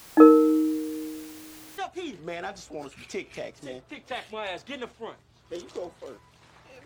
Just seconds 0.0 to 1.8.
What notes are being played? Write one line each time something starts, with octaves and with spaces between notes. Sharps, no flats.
D#4 A#4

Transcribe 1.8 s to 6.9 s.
up here. Man, I just wanted some Tic Tacs, man. Tic Tac my ass. Get in the front. Hey, you go first.